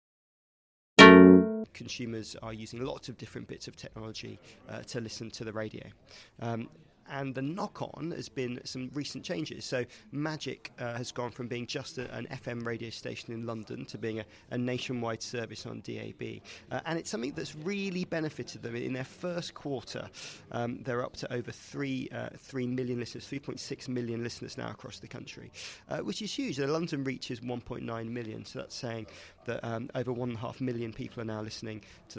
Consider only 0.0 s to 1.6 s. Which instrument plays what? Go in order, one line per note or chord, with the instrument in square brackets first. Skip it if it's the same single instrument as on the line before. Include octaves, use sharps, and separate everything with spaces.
[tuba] F#2 [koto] A3 A#4